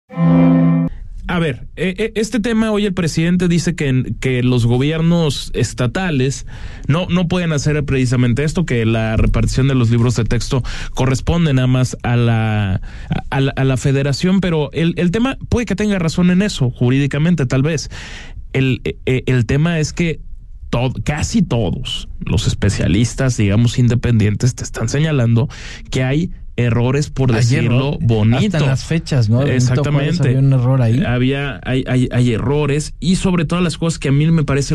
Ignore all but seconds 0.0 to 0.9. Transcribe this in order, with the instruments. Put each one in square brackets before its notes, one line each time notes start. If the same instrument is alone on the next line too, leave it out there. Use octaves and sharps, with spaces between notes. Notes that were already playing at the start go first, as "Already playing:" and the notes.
[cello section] E3 C4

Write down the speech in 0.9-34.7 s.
A ver, eh, eh, este tema hoy el presidente dice que, que los gobiernos estatales no, no pueden hacer precisamente esto, que la repartición de los libros de texto corresponde nada más a la, a, la, a la federación, pero el, el tema puede que tenga razón en eso, jurídicamente tal vez. El, eh, el tema es que casi todos los especialistas, digamos, independientes, te están señalando que hay errores, por decirlo bonito. Hasta en las fechas, ¿no? Exactamente. Había un error ahí. Había, hay, hay, hay errores y sobre todas las cosas que a mí me parece